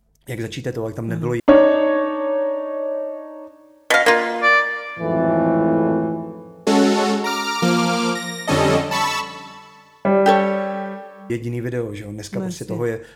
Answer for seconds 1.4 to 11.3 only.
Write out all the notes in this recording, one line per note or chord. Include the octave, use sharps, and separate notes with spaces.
D4 D#4 C#5
B2 F5
A#3 F4
D5
G#1 F2 A2 E3 A3
G#3 C#4 F#4 A4
A#5 D6 F6
F3 A#3 D6 F6
A#6
F2 D3 G3 C#4 A4 D#5
A5 B5 C#6 E6
G3
G4 A4 C#5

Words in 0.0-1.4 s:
jak začít to, tam nebylo mhm.